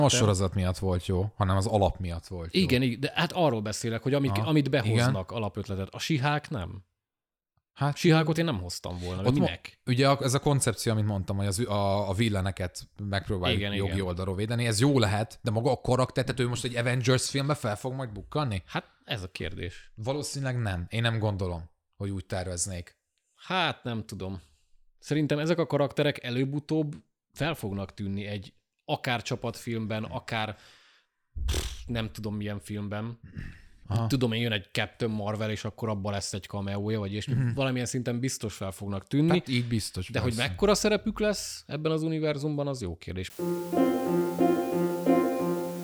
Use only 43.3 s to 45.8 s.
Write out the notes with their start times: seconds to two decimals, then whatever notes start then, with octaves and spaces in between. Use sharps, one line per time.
43.39 F3
43.72 C4 F4
44.06 F3
44.39 C4 F4
44.72 F3
45.06 C4 F4
45.39 F3